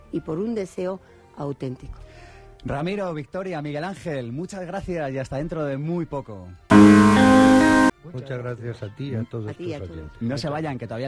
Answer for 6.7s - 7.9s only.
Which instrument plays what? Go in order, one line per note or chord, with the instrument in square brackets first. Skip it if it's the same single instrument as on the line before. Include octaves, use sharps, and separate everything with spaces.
[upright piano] G#2 [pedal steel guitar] A3
[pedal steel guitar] C4
D#4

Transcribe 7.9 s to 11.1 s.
Muchas gracias a ti y a todos A ti y a tus todos. oyentes. No se vayan, que todavía